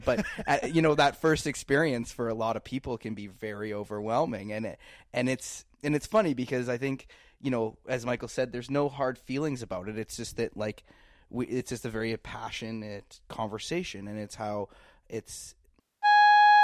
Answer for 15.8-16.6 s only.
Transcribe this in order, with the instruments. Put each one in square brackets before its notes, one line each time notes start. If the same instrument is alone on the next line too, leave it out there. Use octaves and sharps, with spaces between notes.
[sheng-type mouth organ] G#5